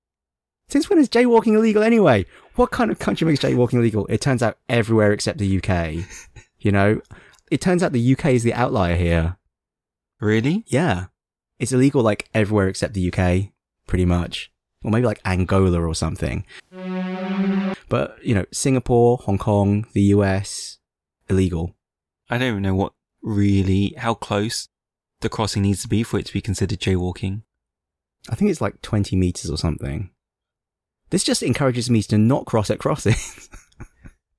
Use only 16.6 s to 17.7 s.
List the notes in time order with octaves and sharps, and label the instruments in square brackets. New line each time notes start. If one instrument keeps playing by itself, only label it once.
[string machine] F#3
G3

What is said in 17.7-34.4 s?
But, you know, Singapore, Hong Kong, the US, illegal. I don't even know what really, how close the crossing needs to be for it to be considered jaywalking. I think it's like 20 meters or something. This just encourages me to not cross at crossings.